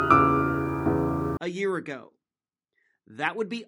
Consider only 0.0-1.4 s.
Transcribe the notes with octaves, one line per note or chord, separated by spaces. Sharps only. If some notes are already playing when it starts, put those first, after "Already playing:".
Already playing: E2 C#3 E3 D#6 F6 F#6
E2 C#3 E3 D6 E6
E2 C#3 E3